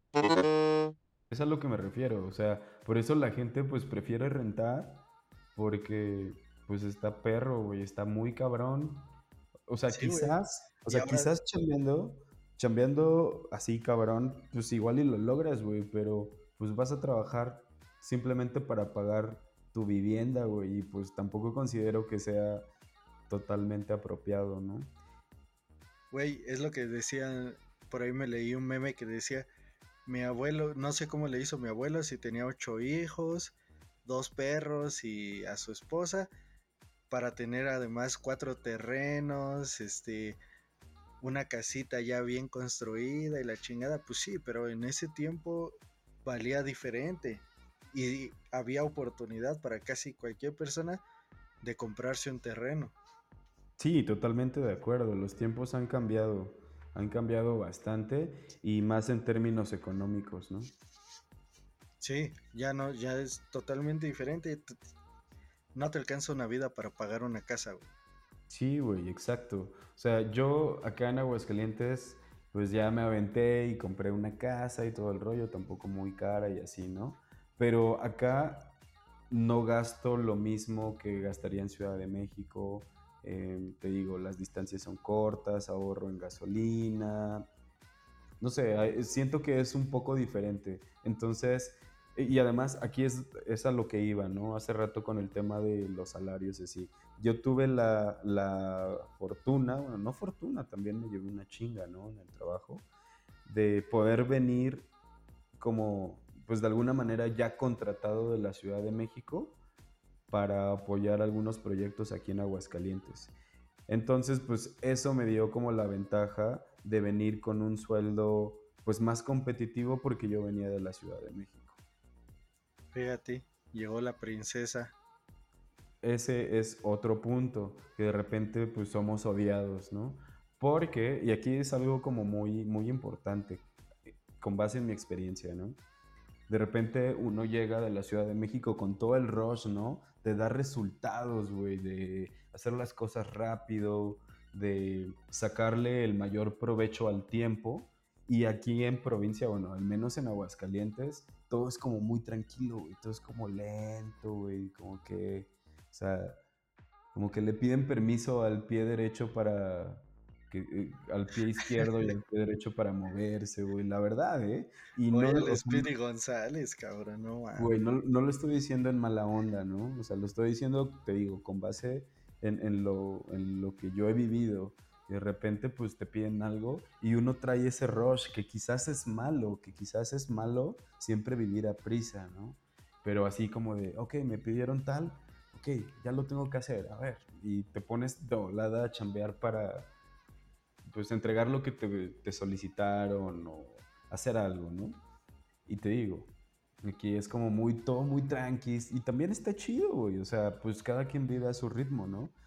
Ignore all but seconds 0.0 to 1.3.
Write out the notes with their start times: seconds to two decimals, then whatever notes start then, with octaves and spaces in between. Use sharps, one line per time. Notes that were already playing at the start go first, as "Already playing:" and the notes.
0.15 D3
0.22 G#2
0.29 E3
0.35 F#2
0.42 D#3